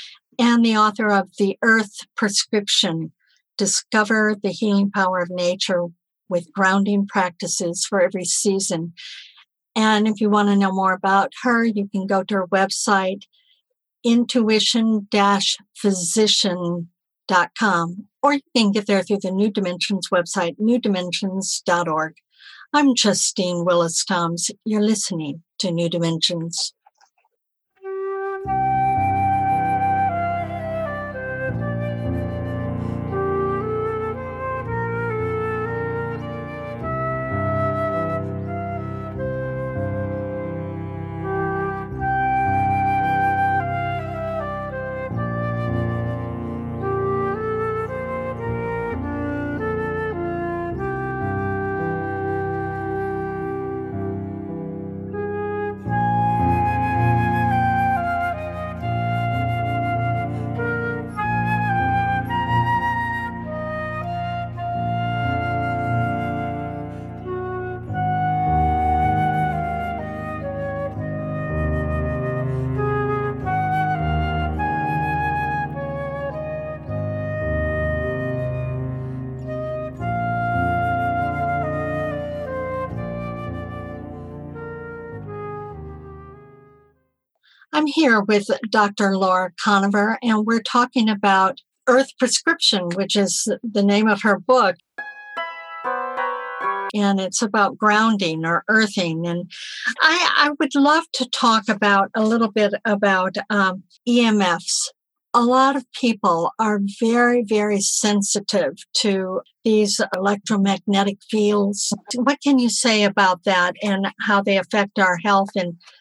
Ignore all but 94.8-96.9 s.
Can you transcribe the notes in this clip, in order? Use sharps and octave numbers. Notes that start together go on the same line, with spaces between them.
G#5
E5 B5
B3 C5 D5
B4 C#5 G5 A#5
G3 C#5 C#6